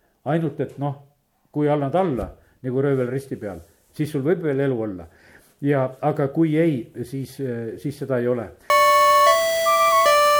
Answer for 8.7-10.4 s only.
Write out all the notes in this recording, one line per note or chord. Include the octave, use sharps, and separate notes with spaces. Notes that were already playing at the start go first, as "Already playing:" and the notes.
Already playing: D5 C#6
E5
D6
D6
C#6
D5 D6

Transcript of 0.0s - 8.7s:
ainult et noh, kui annad alla nagu röövel risti peal, siis sul võib veel elu olla. Ja, aga kui ei, siis, siis seda ei ole.